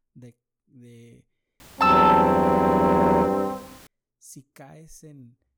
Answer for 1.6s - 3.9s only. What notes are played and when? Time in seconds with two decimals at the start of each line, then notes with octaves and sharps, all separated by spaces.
1.81 E2 G2 F#3 C4 A5 E6